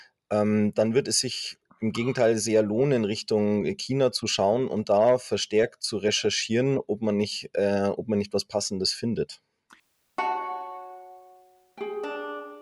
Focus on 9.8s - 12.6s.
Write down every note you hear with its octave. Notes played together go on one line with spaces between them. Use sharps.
F#4 C#5 F#5 A5
G#4 G5
D4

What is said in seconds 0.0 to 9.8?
ähm, dann wird es sich im Gegenteil sehr lohnen, Richtung China zu schauen und da verstärkt zu recherchieren, ob man nicht, äh, ob man nicht was Passendes findet.